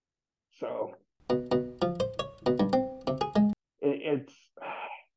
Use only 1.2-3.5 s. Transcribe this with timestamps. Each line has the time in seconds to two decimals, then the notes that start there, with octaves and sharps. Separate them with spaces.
1.30 B2
1.52 B2
1.82 F3
2.00 C5
2.19 C#5
2.46 B2
2.60 G2
2.73 C4
3.07 C3
3.21 G#4
3.36 G#3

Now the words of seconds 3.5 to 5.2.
it, it's